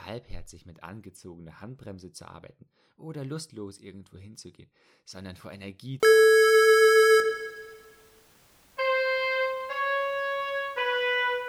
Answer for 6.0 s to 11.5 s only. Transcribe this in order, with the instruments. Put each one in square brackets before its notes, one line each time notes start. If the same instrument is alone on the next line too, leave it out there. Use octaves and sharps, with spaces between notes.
[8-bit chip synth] A4 G#6
[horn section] C5
C#5
B4